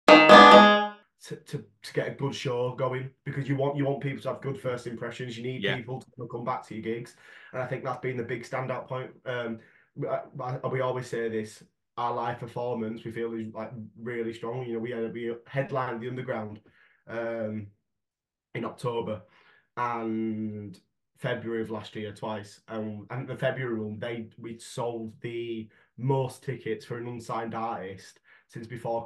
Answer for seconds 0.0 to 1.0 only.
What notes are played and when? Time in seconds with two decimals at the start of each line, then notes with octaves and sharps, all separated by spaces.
0.08 D#3
0.29 G#3 B3 D4
0.51 G#3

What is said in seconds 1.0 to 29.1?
to, to, to get a good show going because you want you want people to have good first impressions. You need Yeah. people to come back to your gigs, and I think that's been the big standout point. Um, we always say this: our live performance we feel is like really strong. You know, we had we headlined the Underground um, in October and February of last year twice. And the February one, they we sold the most tickets for an unsigned artist since before